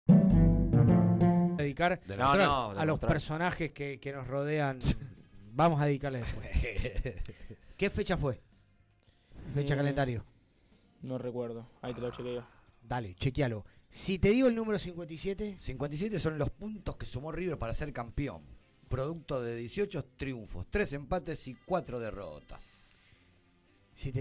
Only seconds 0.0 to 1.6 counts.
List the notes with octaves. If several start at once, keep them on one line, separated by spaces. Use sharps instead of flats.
E3 F#3 G3 A3
G1 B2 E3
A#2 D3
A2 F3
F3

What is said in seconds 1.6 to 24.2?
dedicar de No, neutral? no, de a los personajes que, que nos rodean. vamos a dedicarle después. ¿Qué fecha fue? Fecha Eh, calendario. No recuerdo, ahí te lo chequeo. Dale, chequealo. Si te digo el número 57, 57 son los puntos que sumó River para ser campeón. Producto de 18 triunfos, 3 empates y 4 derrotas. Si te